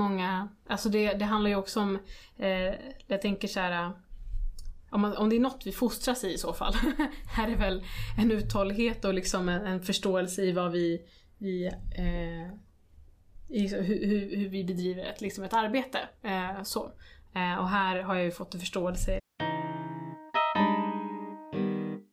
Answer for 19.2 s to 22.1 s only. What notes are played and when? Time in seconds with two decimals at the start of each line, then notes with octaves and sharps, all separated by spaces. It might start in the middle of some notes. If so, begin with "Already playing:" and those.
19.40 C#3 E3 D#4
20.34 D#5 E5 A#5
20.55 G3 G#3 D4 D#4 A5 B5
21.53 D#3 G3 B3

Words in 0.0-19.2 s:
många, alltså det, det handlar ju också om, eh, jag tänker så här, om, man, om det är något vi fostras i i så fall, här är väl en uthållighet och liksom en, en förståelse i vad vi, i, eh, liksom, hur, hur, vi bedriver ett, liksom ett arbete. Eh, så. Eh, och här har jag ju fått en förståelse